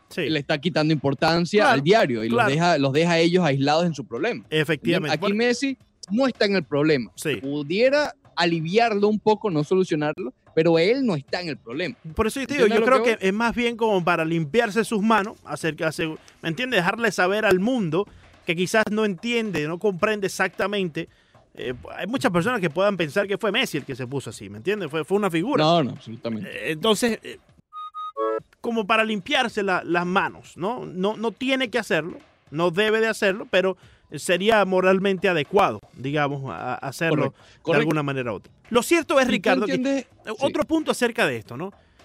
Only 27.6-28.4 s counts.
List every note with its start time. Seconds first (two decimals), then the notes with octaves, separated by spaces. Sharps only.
27.73 D#6
27.94 D#6
28.16 E4 A4 C#5 C#6